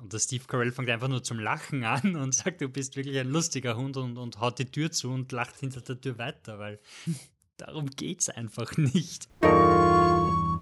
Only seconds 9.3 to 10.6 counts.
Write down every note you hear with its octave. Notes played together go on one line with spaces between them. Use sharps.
E2 G2 D#4 F4 A4 A#4 C#6